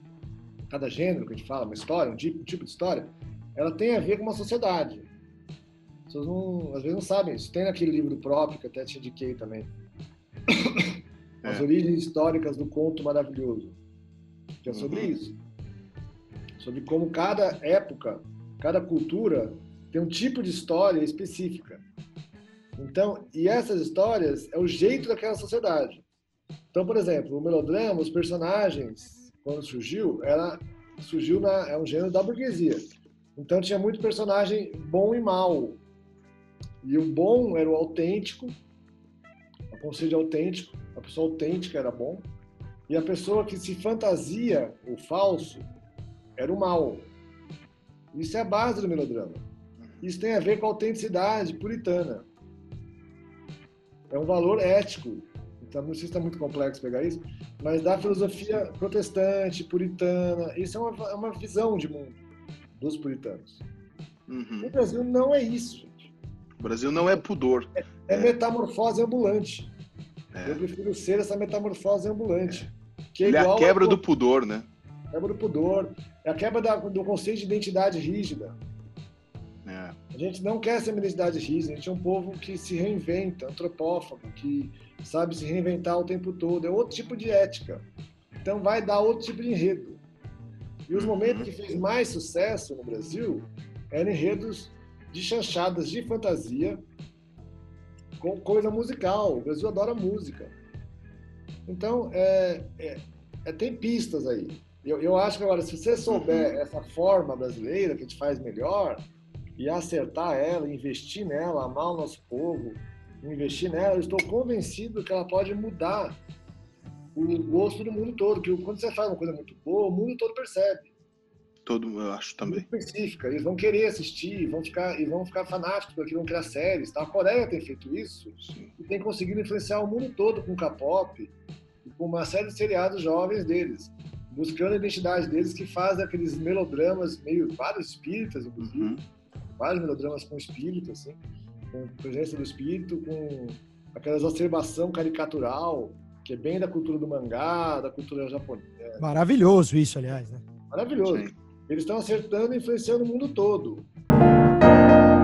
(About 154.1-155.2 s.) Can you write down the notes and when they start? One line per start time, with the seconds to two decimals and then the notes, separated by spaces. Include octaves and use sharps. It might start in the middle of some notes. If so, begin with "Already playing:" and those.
Already playing: F1 D#2 D3 G#3
154.21 F4
154.61 F1 F2 F3 A#3 D4 D#5
154.89 D#5